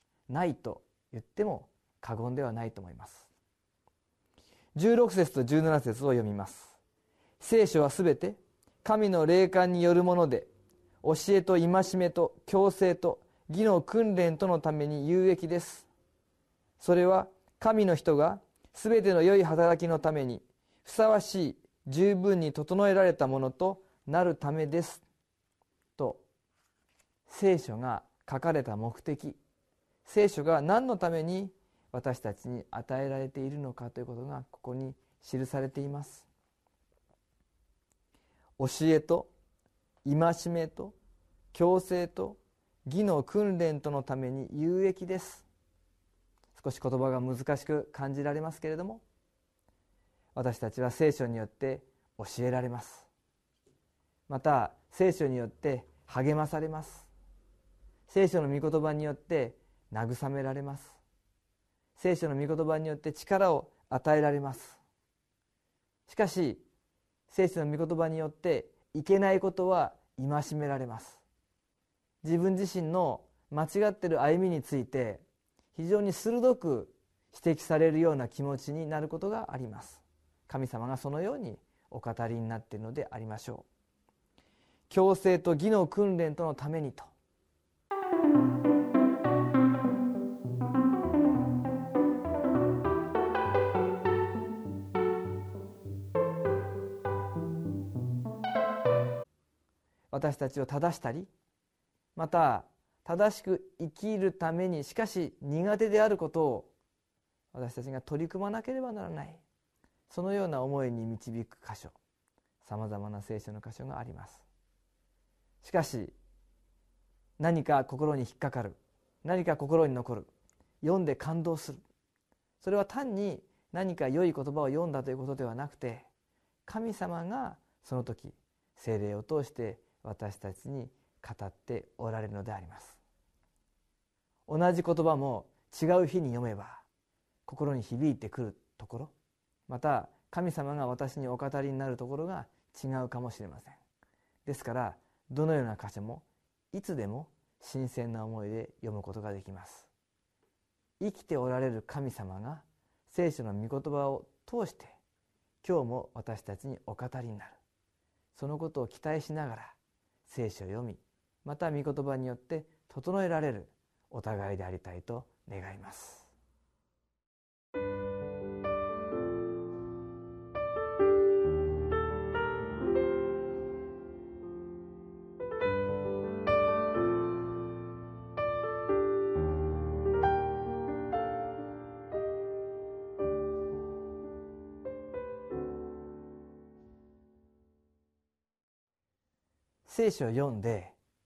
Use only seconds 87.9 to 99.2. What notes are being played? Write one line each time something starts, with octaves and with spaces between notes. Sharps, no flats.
G4
F#4
E4
D4
B2 C4
G3 B3 D4
G3 C4 E4
B2 D4 F#4
B2 C4
C4
G3 B3
G3
B2
B3
F#3 C4
F#4
E2 E4
D4
C4
B2 B3
E2 C4
F#3 B3 D4
E2 E4
D4
C4 E4
B2 D4 F#4
E2 E4 G4
A3 F#4 A4
G4 B4
G2
G4 B4
F#3 F#4 A4
G2 F#4 A4
A3
G2
F#3 F#4 A4
G2
G3
G2
E3 A4 C5
G2 G4 B4
G3
G2 G4 B4
E3
G2
B2
A3
F#5
A3 C5 E5
B2 B4 D5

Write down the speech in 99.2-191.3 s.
私たちを正したりまた正しく生きるためにしかし苦手であることを私たちが取り組まなければならない。そのような思いに導く箇所さまざまな聖書の箇所があります。しかし何か心に引っかかる何か心に残る読んで感動する。それは単に何か良い言葉を読んだということではなくて神様がその時精霊を通して私たちに語っておられるのであります。同じ言葉も違う日に読めば心に響いてくるところまた神様が私にお語りになるところが違うかもしれません。ですからどのような箇所もいつでも新鮮な思いで読むことができます。生きておられる神様が聖書の御言葉を通して今日も私たちにお語りになる。そのことを期待しながら聖書を読みまた御言葉によって整えられるお互いでありたいと願います。聖書を読んで